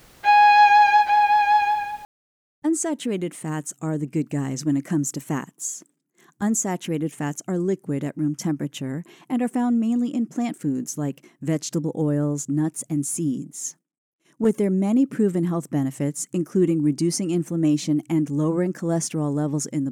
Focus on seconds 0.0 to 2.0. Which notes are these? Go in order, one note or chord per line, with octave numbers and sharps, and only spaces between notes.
G#5
G#5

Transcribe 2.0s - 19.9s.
Unsaturated fats are the good guys when it comes to fats. Unsaturated fats are liquid at room temperature and are found mainly in plant foods like vegetable oils, nuts, and seeds. With their many proven health benefits, including reducing inflammation and lowering cholesterol levels in the